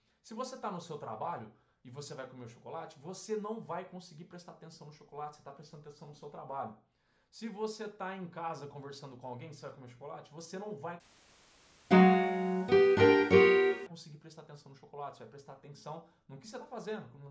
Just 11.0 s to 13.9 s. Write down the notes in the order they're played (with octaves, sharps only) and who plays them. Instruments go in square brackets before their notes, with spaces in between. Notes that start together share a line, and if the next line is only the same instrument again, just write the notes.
[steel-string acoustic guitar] F#3 G#3 F#4 C#5 F5
B3 G4
D4 F4 G4 A#4 G5
B3 F4 G4 A#4 C#5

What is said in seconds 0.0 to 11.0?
Se você está no seu trabalho, e você vai comer o chocolate, você não vai conseguir prestar atenção no chocolate, você está prestando atenção no seu trabalho. Se você está em casa conversando com alguém, você vai comer chocolate, você não vai